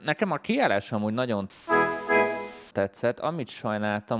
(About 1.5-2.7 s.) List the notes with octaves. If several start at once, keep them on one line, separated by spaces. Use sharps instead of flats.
E2 B2 G#3 B3 E4 G#4
A#2 G#3 B3 E4 G#4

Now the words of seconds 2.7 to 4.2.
tetszett, amit sajnáltam,